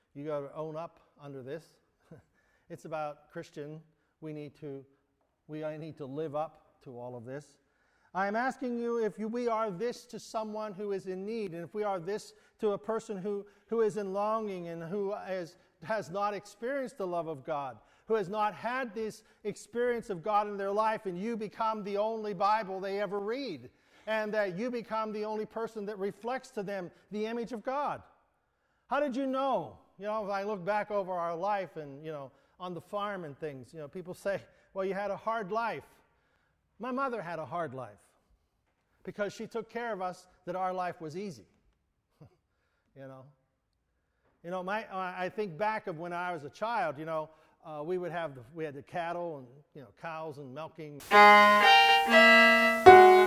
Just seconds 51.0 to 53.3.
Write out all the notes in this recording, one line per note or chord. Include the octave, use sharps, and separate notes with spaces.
G#3 G#4
A#4 G5
A#3 E5
G#3 F#4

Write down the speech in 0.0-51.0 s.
you got to own up under this. it's about Christian, we need to we need to live up to all of this. I am asking you if you, we are this to someone who is in need, and if we are this to a person who, who is in longing and who has, has not experienced the love of God, who has not had this experience of God in their life, and you become the only Bible they ever read, and that you become the only person that reflects to them the image of God. How did you know? You know, if I look back over our life and, you know, on the farm and things, you know, people say, well, you had a hard life. My mother had a hard life because she took care of us that our life was easy. you know, you know, my, I think back of when I was a child. You know, uh, we would have the, we had the cattle and you know cows and milking